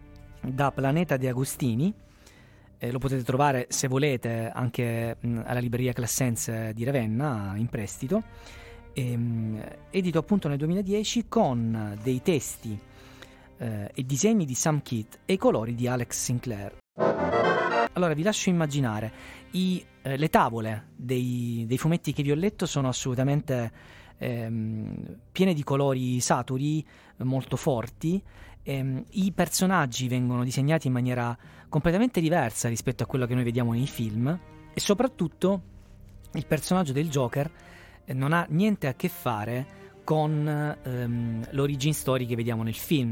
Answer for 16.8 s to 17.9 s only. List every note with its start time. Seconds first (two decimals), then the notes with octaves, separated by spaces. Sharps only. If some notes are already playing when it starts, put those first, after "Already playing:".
16.99 G#2 C3 E3 F#3 G#3 A3
17.17 F2 F3 G3 D4
17.31 A#2 G#3 A#3 E5
17.43 D3 F3 A3 F#4 C5 C6
17.55 F4 B4 E5
17.70 A#3 D4 A#4 A#5 E6